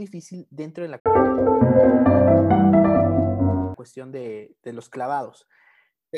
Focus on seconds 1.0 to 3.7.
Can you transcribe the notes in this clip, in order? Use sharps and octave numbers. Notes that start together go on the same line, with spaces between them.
A4
C4 G4
C4
A4
B2
C5
C4
G2 D5
D5
E3 E5
G3 F#5
E3 E5
D5
G1 E5
G1
F#2